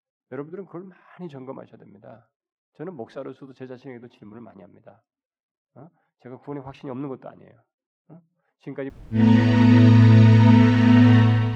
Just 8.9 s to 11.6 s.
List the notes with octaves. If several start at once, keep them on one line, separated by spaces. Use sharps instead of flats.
A2 A3 B3 A#5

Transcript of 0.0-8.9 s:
여러분들은 그걸 많이 점검하셔야 됩니다. 저는 목사로서도 제 자신에게도 질문을 많이 합니다. 어? 제가 구원의 확신이 없는 것도 아니에요. 어? 지금까지